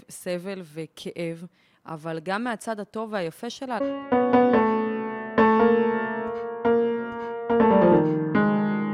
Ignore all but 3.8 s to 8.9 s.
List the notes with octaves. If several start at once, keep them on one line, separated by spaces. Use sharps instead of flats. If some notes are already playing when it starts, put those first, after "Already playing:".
Already playing: C#4
B3
B3
A3
A3
A#3
A#3
A#3
A3
G3
F3
D#3
G#3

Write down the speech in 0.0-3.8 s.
סבל וכאב, אבל גם מהצד הטוב והיפה שלה,